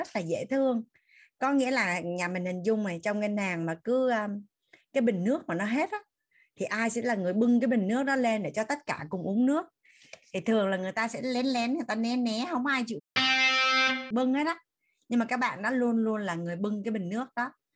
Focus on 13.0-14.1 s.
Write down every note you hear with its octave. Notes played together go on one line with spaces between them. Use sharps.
C4